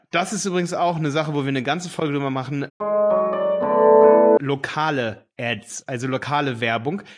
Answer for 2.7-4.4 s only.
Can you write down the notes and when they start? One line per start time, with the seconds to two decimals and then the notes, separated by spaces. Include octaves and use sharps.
2.80 G#3
3.10 F#3
3.33 D5
3.60 D3 A3 B3
4.01 E4 A4 B4